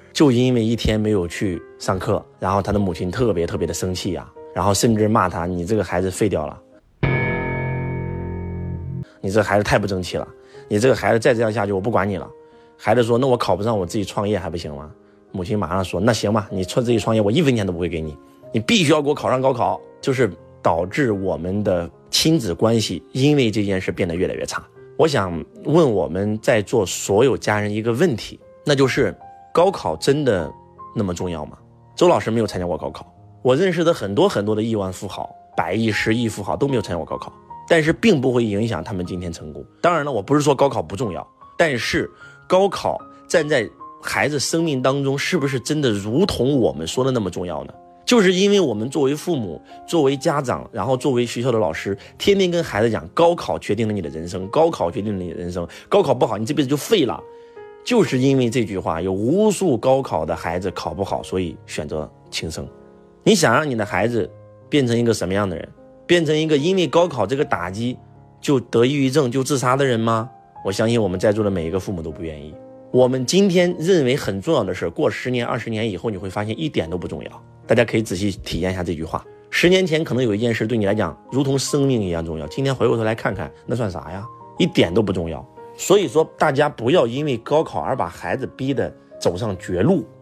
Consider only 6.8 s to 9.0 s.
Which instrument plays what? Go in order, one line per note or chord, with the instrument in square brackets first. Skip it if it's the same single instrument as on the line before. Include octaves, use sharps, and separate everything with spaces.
[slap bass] F1 C3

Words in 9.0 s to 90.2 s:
你这孩子太不争气了，你这个孩子再这样下去，我不管你了。”孩子说：“那我考不上，我自己创业还不行吗？”母亲马上说：“那行吧，你创自己创业，我一分钱都不会给你，你必须要给我考上高考。”就是导致我们的亲子关系因为这件事变得越来越差。我想问我们在座所有家人一个问题，那就是高考真的那么重要吗？周老师没有参加过高考，我认识的很多很多的亿万富豪、百亿、十亿富豪都没有参加过高考，但是并不会影响他们今天成功。当然了，我不是说高考不重要，但是高考站在孩子生命当中，是不是真的如同我们说的那么重要呢？就是因为我们作为父母、作为家长，然后作为学校的老师，天天跟孩子讲，高考决定了你的人生，高考决定了你的人生，高考不好，你这辈子就废了。就是因为这句话，有无数高考的孩子考不好，所以选择轻生。你想让你的孩子变成一个什么样的人？变成一个因为高考这个打击就得抑郁症、就自杀的人吗？我相信我们在座的每一个父母都不愿意。我们今天认为很重要的事，过十年、二十年以后，你会发现一点都不重要。大家可以仔细体验一下这句话：十年前可能有一件事对你来讲如同生命一样重要，今天回过头来看看，那算啥呀？一点都不重要。所以说，大家不要因为高考而把孩子逼得走上绝路。